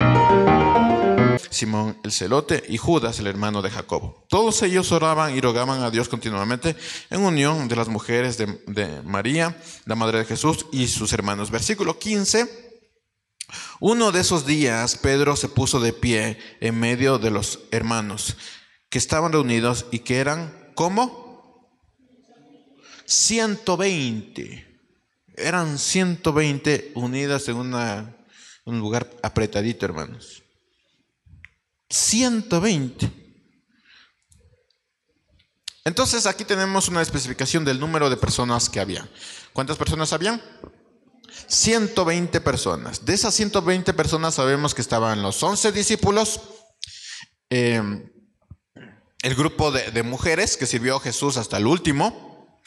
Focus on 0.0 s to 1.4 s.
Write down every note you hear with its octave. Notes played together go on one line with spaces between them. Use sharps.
B1
A#4
G3
D#2
A#4
A#3
F4
G3
B2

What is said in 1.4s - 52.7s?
Simón el celote y Judas el hermano de Jacobo. Todos ellos oraban y rogaban a Dios continuamente en unión de las mujeres de, de María, la madre de Jesús y sus hermanos. Versículo 15. Uno de esos días Pedro se puso de pie en medio de los hermanos que estaban reunidos y que eran como 120 eran 120 unidas en un lugar apretadito, hermanos. 120. Entonces aquí tenemos una especificación del número de personas que había. ¿Cuántas personas habían? 120 personas. De esas 120 personas sabemos que estaban los 11 discípulos, eh, el grupo de, de mujeres que sirvió a Jesús hasta el último,